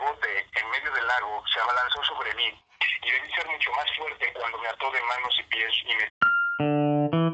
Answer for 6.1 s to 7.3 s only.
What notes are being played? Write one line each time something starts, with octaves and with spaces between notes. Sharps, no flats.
F6
D3
E3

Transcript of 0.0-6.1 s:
bote en medio del lago se abalanzó sobre mí y debí ser mucho más fuerte cuando me ató de manos y pies y me